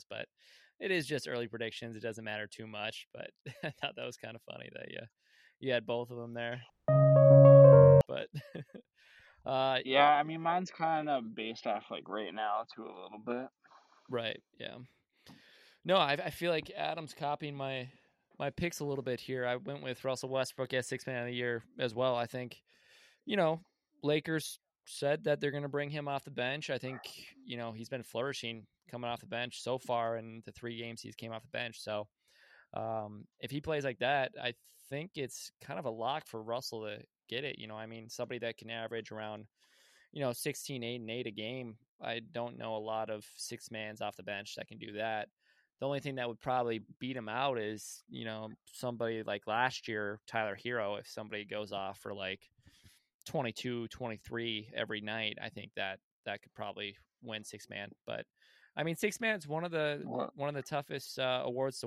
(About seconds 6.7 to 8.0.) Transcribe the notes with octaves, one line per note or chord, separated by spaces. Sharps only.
C#3 D#5
C#5
C#3
C#5
C5
F#2 A#4